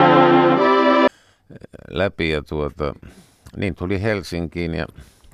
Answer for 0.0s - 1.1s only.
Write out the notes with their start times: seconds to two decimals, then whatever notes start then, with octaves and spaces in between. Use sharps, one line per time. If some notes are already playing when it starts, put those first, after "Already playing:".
Already playing: D3 F3 C4 F4
0.59 C4 E4 G4 D5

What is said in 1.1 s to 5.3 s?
läpi ja tuota, niin tuli Helsinkiin ja